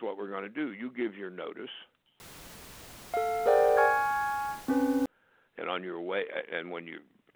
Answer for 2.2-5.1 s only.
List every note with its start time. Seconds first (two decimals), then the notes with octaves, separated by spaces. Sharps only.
3.14 A4 F5
3.46 G#4 A#4 C5 D5 F#5 G5
3.77 G#5 C#6 F6 G#6
4.68 C4 C#4 B4